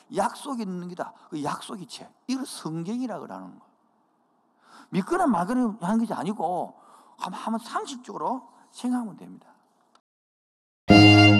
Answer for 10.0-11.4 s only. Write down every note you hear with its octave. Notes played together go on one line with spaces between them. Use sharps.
G#2 F5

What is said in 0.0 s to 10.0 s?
약속이 있는 게다. 그 약속이 체. 이걸 성경이라 그러는 거예요. 믿거나 말거나 하는 것이 아니고, 한번 상식적으로 생각하면 됩니다.